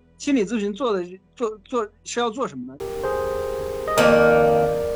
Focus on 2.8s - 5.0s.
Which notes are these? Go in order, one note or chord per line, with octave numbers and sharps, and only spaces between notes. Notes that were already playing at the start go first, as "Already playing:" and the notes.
Already playing: G4 A#4
G#4 C5
D#5
F2 D#3 A#3 A#4 D5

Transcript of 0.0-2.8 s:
心理咨询做的做做是要做什么呢？